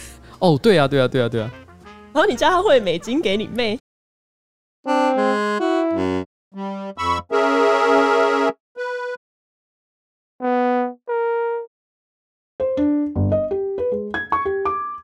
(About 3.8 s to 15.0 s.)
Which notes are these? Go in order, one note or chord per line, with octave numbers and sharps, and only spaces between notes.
C4 D4
G#3
E4 F#4
F#2
G3
F2 B5 C#6 E6
C#4 G#4 A#4 E5
B4
B3
A#4
C5
D4
G1
D#5
G4
B4
G#3
G#6
C#6
G4
D6